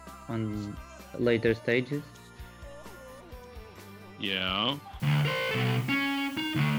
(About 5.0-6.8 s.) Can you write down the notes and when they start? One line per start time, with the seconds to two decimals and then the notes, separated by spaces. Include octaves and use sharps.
5.03 D2
5.25 A#4 C5
5.51 B2 A4
5.89 C#4
6.37 D#4
6.55 D2 A3